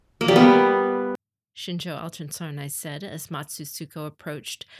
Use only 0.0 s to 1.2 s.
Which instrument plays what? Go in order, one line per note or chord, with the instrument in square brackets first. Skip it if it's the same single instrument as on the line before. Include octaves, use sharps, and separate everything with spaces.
[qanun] A#3
G3
B3